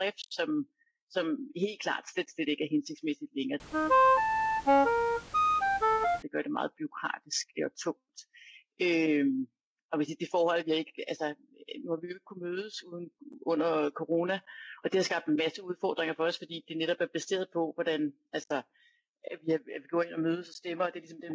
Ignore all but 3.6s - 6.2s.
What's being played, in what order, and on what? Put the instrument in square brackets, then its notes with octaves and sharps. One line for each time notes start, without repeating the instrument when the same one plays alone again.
[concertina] D#4
C5
A5
C#4
A#4
D#6
G5
A4
F5